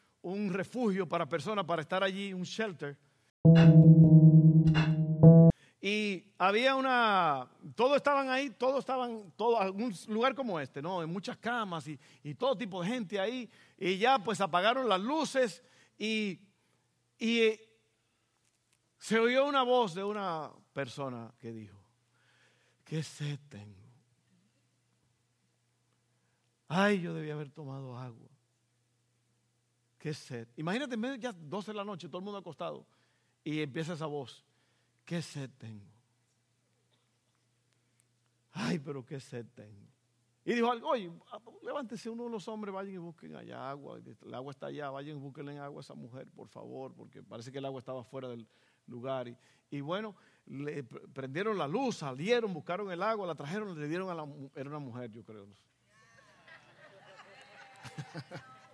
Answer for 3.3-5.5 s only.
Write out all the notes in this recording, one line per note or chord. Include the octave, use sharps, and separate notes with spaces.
E3
D#3
E3
D#3
E3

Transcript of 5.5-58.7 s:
y había una, todos estaban ahí, todos estaban, todo, un lugar como este, ¿no? En muchas camas y, y, todo tipo de gente ahí. Y ya pues apagaron las luces y, y se oyó una voz de una persona que dijo, ¿qué sed tengo? Ay, yo debía haber tomado agua. Qué sed. Imagínate, ya 12 de la noche, todo el mundo acostado. Y empieza esa voz. ¿Qué sed tengo? Ay, pero qué sed tengo. Y dijo algo, oye, levántese uno de los hombres, vayan y busquen allá agua. El agua está allá, vayan y busquen agua a esa mujer, por favor, porque parece que el agua estaba fuera del lugar. Y, bueno, prendieron la luz, salieron, buscaron el agua, la trajeron, le dieron a la era una mujer, yo creo.